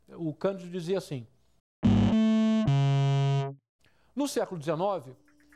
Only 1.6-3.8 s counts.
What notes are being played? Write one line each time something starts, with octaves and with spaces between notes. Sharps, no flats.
G#1 G#2 G3 A#3
A3
C#3